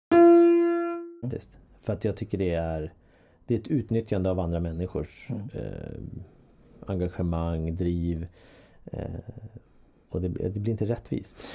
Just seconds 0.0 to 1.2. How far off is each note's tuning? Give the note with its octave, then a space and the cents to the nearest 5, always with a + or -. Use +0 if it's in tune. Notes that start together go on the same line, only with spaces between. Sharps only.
F4 -40